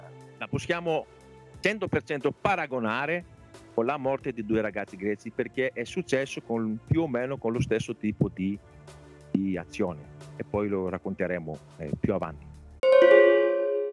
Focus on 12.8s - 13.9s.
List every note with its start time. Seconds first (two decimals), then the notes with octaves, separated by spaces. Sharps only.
12.83 C5
12.92 C#5
13.02 F4
13.11 G#4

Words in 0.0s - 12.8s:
la possiamo 100% paragonare con la morte di due ragazzi greci perché è successo con, più o meno con lo stesso tipo di, di azione e poi lo racconteremo eh, più avanti.